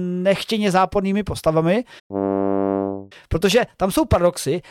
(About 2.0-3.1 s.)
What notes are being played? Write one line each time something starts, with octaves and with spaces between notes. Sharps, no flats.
G2